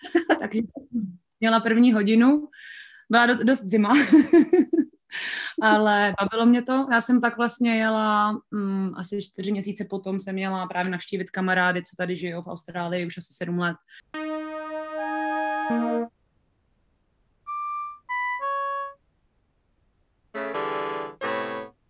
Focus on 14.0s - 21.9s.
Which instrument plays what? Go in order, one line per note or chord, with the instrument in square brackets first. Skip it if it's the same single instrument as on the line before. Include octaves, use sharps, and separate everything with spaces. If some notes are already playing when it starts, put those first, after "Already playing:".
[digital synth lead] D#4
[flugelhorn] G#5
[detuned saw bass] A#3
[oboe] D6
B5
C#5
[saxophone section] C#3 A3
D3 E3 G3 G#4
A2 C3 B3 C#5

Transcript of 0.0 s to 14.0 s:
Takže jsem měla první hodinu. Byla dost zima. Ale bavilo mě to. Já jsem pak vlastně jela, um, asi čtyři měsíce potom jsem jela právě navštívit kamarády, co tady žijou v Austrálii, už asi sedm let